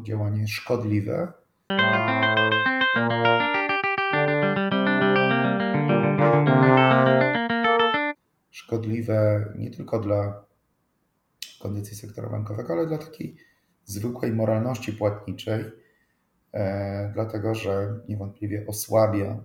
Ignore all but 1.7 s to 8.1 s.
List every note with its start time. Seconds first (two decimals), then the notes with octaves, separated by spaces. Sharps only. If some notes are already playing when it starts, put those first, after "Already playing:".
Already playing: G3
1.79 A2 C5
1.93 F4
2.08 C4
2.23 C5
2.37 C5
2.52 C5
2.66 C4
2.81 C5
2.96 A#2 A#3
3.10 A#3
3.25 A#4
3.40 D4
3.54 G4
3.69 G4
3.84 G4
3.98 G4
4.13 D3 D4
4.28 D4
4.43 G3
4.56 G3
4.71 C3 G3
4.87 D4
5.02 G3
5.16 G4
5.31 A#3
5.44 G3
5.60 A#3
5.74 D3
5.89 A#2 G3
6.03 D3
6.18 A#2 D3
6.33 D3
6.47 C3 A#3
6.63 D4
6.77 A4
6.91 A#3
7.06 A#3
7.21 D4
7.35 A#3
7.50 A#3
7.64 A#3 A4
7.79 A4
7.94 D4